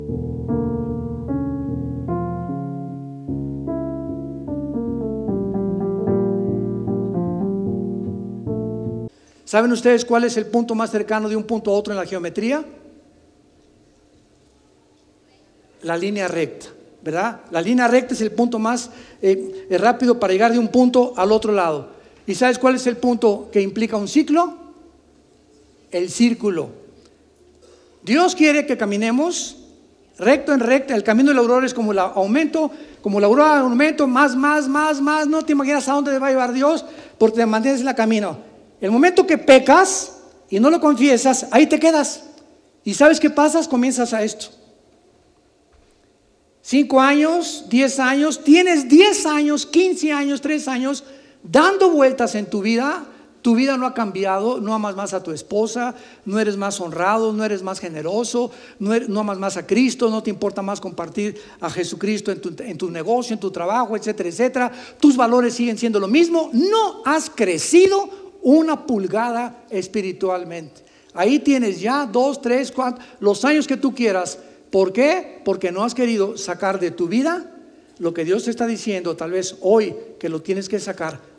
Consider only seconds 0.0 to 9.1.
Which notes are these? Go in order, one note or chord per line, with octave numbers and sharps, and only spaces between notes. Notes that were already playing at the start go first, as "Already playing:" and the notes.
Already playing: D2
E1
D2 A#3
E1
D2 C#4
E1
F3 F4
C#3
C#3
C#2
C#3 E4
C#2
C#2 D4
A#3
C#2
A3
A#1 G3
G3
F3
G3
A3
A#2 G3
A#1
A#1 G3
F3
A#1
G3
A#2
A#2
A#1 A3
A#2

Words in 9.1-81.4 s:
¿Saben ustedes cuál es el punto más cercano de un punto a otro en la geometría? La línea recta. ¿verdad? La línea recta es el punto más eh, rápido para llegar de un punto al otro lado. ¿Y sabes cuál es el punto que implica un ciclo? El círculo. Dios quiere que caminemos recto en recto. El camino del aurora es como el aumento, como la aurora aumento, más, más, más, más. No te imaginas a dónde te va a llevar Dios porque te mantienes en el camino. El momento que pecas y no lo confiesas, ahí te quedas. ¿Y sabes qué pasas? Comienzas a esto. Cinco años, diez años, tienes diez años, quince años, tres años dando vueltas en tu vida, tu vida no ha cambiado, no amas más a tu esposa, no eres más honrado, no eres más generoso, no, no amas más a Cristo, no te importa más compartir a Jesucristo en tu, en tu negocio, en tu trabajo, etcétera, etcétera. Tus valores siguen siendo lo mismo, no has crecido una pulgada espiritualmente. Ahí tienes ya dos, tres, cuatro, los años que tú quieras. ¿Por qué? Porque no has querido sacar de tu vida lo que Dios te está diciendo, tal vez hoy que lo tienes que sacar